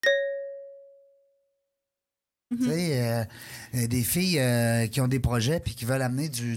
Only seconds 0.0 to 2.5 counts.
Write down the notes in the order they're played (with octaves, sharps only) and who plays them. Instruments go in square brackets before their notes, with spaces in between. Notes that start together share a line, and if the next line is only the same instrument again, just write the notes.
[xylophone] C#5 A#6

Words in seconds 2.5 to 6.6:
Tu sais, euh, des filles euh, qui ont des projets puis qui veulent amener du.